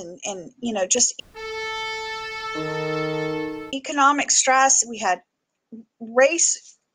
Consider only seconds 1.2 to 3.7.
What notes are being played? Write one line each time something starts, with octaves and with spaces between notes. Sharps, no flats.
A4
D#3